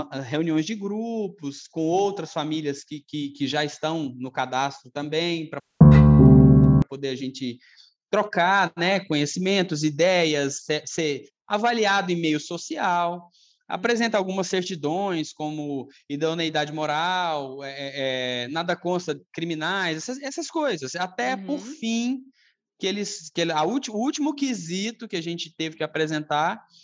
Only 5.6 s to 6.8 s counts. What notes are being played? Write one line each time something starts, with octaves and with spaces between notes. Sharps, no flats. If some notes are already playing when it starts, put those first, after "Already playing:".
D2
C3 G3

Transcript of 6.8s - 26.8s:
poder a gente trocar né, conhecimentos, ideias, ser, ser avaliado em meio social, apresenta algumas certidões, como idoneidade moral, é, é, nada consta criminais, essas, essas coisas, até uhum. por fim que eles que a ulti, o último quesito que a gente teve que apresentar